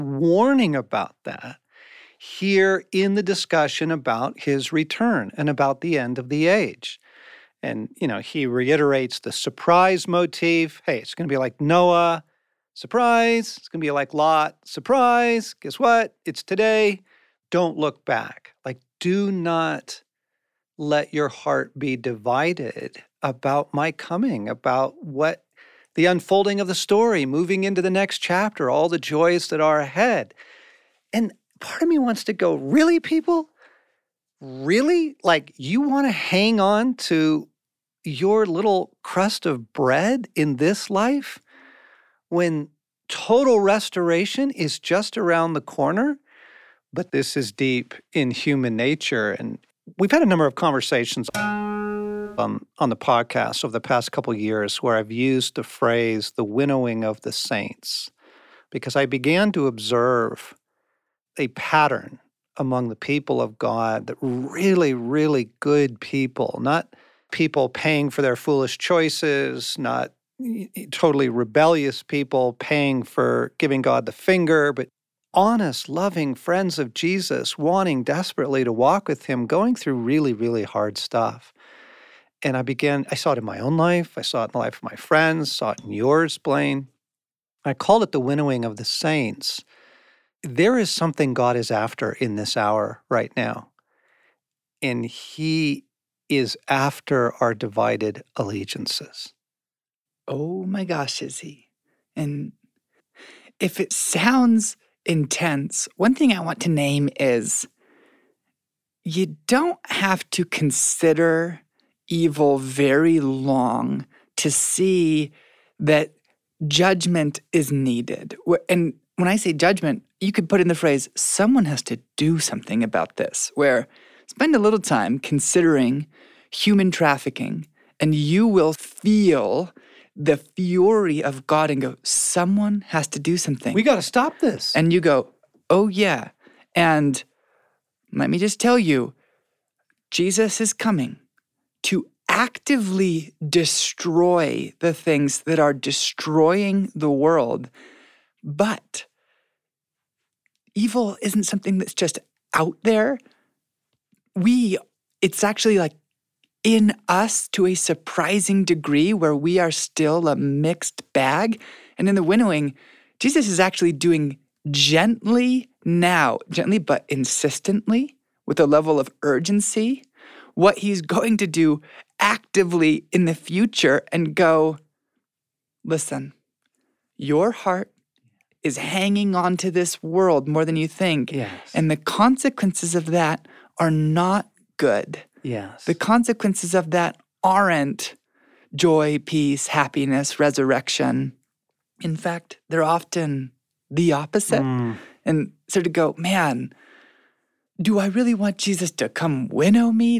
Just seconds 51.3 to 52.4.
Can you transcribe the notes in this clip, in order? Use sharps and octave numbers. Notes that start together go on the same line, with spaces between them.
G#3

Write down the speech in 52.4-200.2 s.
on, on the podcast over the past couple years where I've used the phrase the winnowing of the saints because I began to observe a pattern among the people of God that really, really good people, not people paying for their foolish choices, not totally rebellious people paying for giving God the finger, but honest, loving friends of Jesus, wanting desperately to walk with him, going through really, really hard stuff. And I began, I saw it in my own life, I saw it in the life of my friends, saw it in yours, Blaine. I called it the winnowing of the saints there is something God is after in this hour right now. And He is after our divided allegiances. Oh my gosh, is He? And if it sounds intense, one thing I want to name is you don't have to consider evil very long to see that judgment is needed. And when I say judgment, you could put in the phrase, someone has to do something about this, where spend a little time considering human trafficking, and you will feel the fury of God and go, someone has to do something. We got to stop this. And you go, oh, yeah. And let me just tell you, Jesus is coming to actively destroy the things that are destroying the world. But evil isn't something that's just out there. We, it's actually like in us to a surprising degree where we are still a mixed bag. And in the winnowing, Jesus is actually doing gently now, gently but insistently, with a level of urgency, what he's going to do actively in the future and go, listen, your heart is hanging on to this world more than you think. Yes. And the consequences of that are not good. Yes. The consequences of that aren't joy, peace, happiness, resurrection. In fact, they're often the opposite. Mm. And so to go, man, do I really want Jesus to come winnow me?